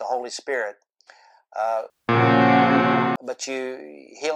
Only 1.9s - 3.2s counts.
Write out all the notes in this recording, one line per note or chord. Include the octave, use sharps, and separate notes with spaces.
A#2 C#3 F3 F#4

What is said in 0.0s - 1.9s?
Holy Spirit. Uh,